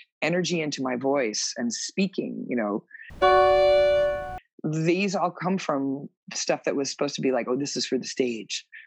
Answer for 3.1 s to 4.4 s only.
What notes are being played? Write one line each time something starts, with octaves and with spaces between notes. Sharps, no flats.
F#4 D5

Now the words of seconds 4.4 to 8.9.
these all come from stuff that was supposed to be like, oh, this is for the stage.